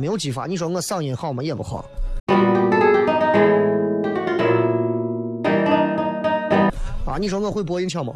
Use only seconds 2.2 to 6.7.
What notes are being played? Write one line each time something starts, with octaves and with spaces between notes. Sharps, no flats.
A#2 G3 B3 F#4
G4
A4
G#4
G4
D#4
D#4
A2 E3 G#3
G4
F#4
F4
A#2 F#3 B3 E4
E3 G3 A#3 D#4
D4
D#4
D#4
D#4
E3 G3 B3 D#4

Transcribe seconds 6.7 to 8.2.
啊，你说我会播音腔吗？